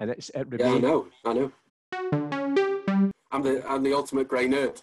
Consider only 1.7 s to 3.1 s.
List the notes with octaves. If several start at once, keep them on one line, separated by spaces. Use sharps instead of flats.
F#4
D3
C#4
G4
G3